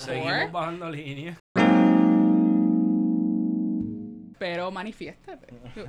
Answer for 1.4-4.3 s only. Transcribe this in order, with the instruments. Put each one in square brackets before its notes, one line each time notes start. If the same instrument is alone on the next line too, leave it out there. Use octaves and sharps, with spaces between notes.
[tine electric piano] F#3 G#3 A#3 C4 D#4 G#4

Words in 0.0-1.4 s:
Seguimos bajando líneas.